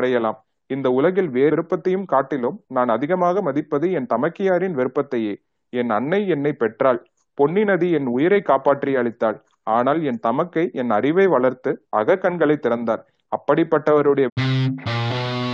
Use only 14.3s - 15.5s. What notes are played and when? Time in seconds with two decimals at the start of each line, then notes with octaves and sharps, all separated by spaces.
14.37 C3
14.86 A#2
15.10 B2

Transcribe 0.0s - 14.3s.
அடையலாம். இந்த உலகில் வேறு விருப்பத்தையும் காட்டிலும் நான் அதிகமாக மதிப்பது என் தமக்கியாரின் விருப்பத்தையே. என் அன்னை என்னை பெற்றாள். பொன்னி நதி என் உயிரை காப்பாற்றி அளித்தாள். ஆனால் என் தமக்கை என் அறிவை வளர்த்து அகக்கண்களை திறந்தார். அப்படிப்பட்டவருடைய